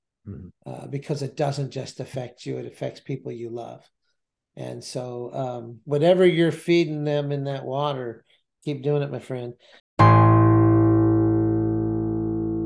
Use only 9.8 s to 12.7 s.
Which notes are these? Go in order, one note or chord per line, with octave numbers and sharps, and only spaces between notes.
A1 A2 G4 G#5 C6